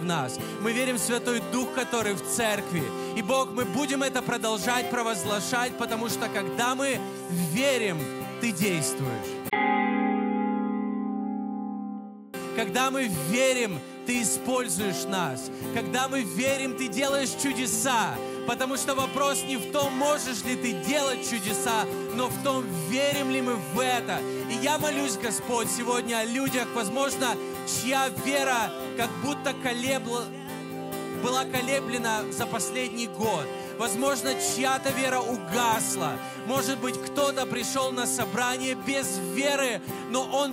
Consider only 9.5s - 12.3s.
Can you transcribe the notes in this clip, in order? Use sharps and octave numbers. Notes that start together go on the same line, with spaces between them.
G#3 B3 C#4 G4 G#4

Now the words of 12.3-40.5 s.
Когда мы верим, Ты используешь нас. Когда мы верим, Ты делаешь чудеса. Потому что вопрос не в том, можешь ли ты делать чудеса, но в том, верим ли мы в это. И я молюсь, Господь, сегодня о людях, возможно, чья вера как будто колебла, была колеблена за последний год. Возможно, чья-то вера угасла. Может быть, кто-то пришел на собрание без веры, но он